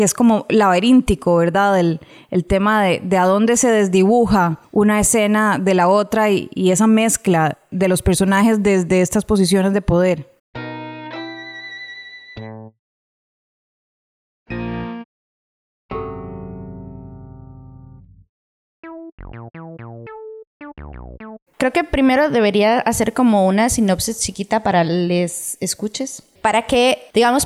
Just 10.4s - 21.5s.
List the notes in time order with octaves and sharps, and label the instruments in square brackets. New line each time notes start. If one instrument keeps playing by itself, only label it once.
[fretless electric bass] B2 [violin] D#4 [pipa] A#4
[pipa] E4 G4 [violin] B6
[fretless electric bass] A2
[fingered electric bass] A#1 [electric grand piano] F3 A#6 D#7 [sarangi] A#3
[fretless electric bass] G#1 F#2 [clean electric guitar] C3 [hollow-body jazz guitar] F#3 [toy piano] G4 A4
[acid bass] E4
F#1
A#2
E3
A#2
A4
D4
D2
B1
A3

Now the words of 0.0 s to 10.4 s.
es como laberíntico, ¿verdad? El, el tema de, de, a dónde se desdibuja una escena de la otra y, y esa mezcla de los personajes desde estas posiciones de poder.